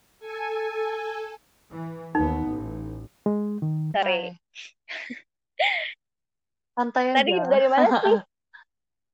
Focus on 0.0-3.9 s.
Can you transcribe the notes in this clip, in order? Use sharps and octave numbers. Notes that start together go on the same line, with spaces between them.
A4 G#5
E3
D#2 B3 D#4
A1
G#3
D#3